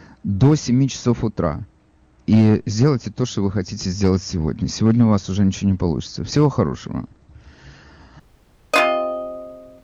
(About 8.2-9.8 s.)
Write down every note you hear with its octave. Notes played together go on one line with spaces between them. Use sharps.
C3 F4 D#5